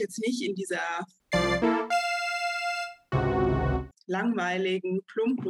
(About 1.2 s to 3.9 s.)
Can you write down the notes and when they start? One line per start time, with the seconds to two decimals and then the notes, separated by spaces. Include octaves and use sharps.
1.32 C2 F3 D5 A6 C7
1.62 A#3 E4 A4
1.90 F5 C7 E7
3.12 G#1 C#2 C3 F#4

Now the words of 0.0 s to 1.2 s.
jetzt nicht in dieser